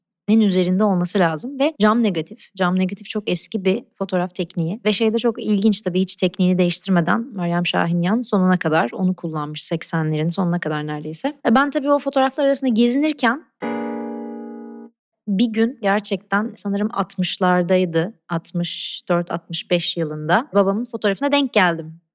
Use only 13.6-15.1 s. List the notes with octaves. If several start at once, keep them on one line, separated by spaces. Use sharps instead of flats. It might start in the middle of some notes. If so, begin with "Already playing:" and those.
A#3 D4 G#4 B4